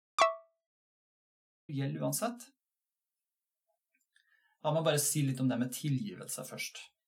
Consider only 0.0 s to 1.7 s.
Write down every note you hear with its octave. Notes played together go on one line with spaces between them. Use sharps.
E5 C#6 D6